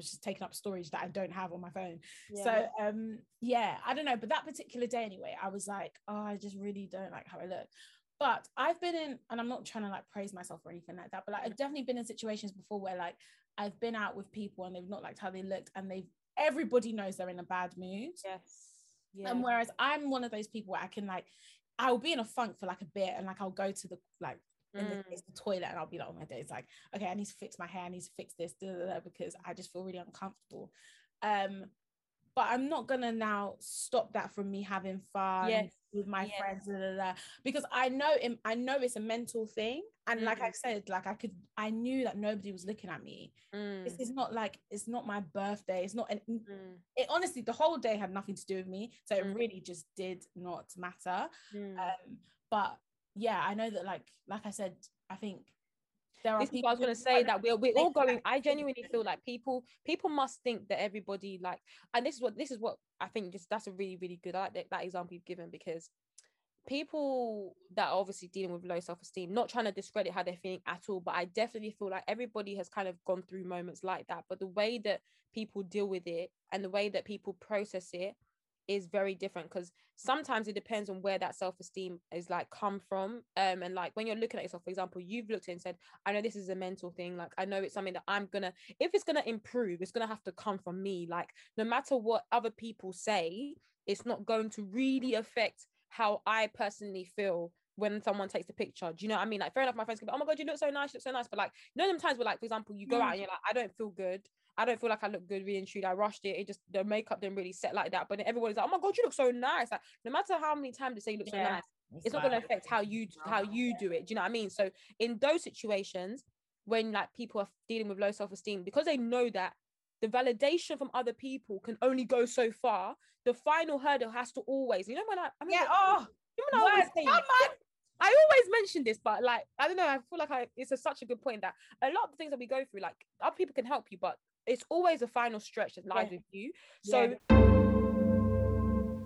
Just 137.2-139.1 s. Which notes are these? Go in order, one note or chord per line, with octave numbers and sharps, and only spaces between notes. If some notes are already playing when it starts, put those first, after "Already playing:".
C#2 G2 A3 C5